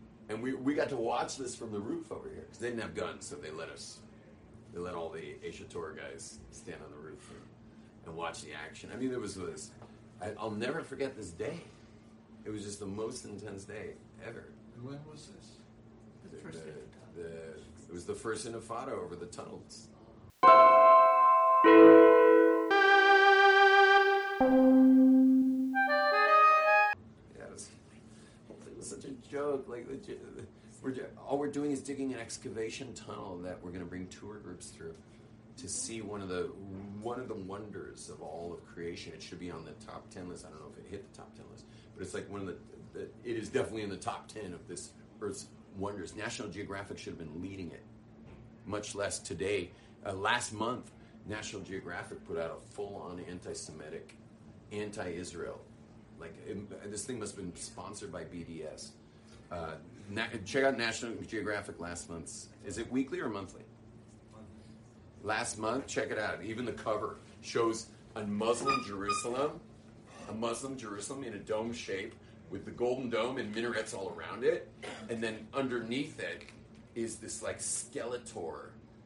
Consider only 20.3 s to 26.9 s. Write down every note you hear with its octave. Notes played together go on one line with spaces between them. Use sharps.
C5 E5 F#5
E4 A4 B4
G4
C4
G5
D5
G#4
D#5
G#5